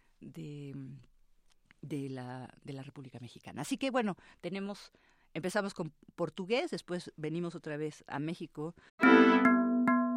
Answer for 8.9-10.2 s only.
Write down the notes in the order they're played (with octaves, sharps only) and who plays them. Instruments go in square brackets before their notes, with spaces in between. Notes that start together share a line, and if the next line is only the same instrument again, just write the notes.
[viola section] G3 B3 E4 A4 [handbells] C4
[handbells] B3
B3